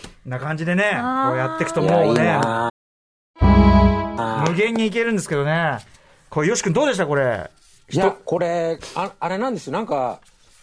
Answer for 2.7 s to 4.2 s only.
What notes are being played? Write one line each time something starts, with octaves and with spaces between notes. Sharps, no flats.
C2 F#2 G3 G#3 E4